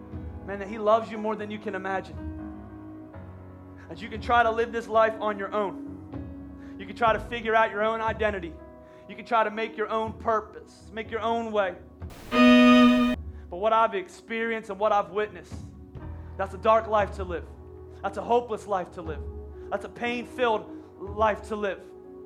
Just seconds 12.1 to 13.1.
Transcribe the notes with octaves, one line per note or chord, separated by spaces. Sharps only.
B3 D#5